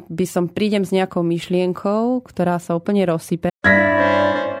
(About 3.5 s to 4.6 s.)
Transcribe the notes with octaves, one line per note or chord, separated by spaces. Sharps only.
G2 E4 D5 G#6 A#6 B6
C#4 C5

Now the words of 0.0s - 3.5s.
by som prídem s nejakou myšlienkou, ktorá sa úplne rozsype